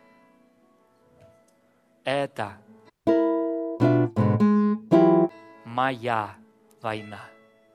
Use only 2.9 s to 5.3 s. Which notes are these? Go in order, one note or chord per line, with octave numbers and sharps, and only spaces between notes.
E4 A#4
B2 D4 F4 E5
G#2 B2 D3
G#3
E3 F#3 E4 F4 G4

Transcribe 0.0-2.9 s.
Это